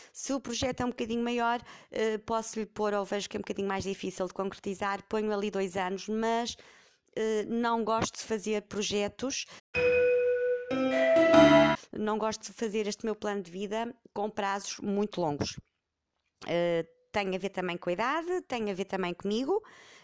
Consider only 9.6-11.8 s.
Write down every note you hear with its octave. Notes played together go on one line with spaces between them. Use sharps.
B4 D#7
C4
E5
E4
D2 D3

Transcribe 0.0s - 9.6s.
Se o projeto é um bocadinho maior, eh, posso lhe pôr, ou vejo que é um bocadinho mais difícil de concretizar, ponho ali dois anos, mas não gosto de fazer projetos,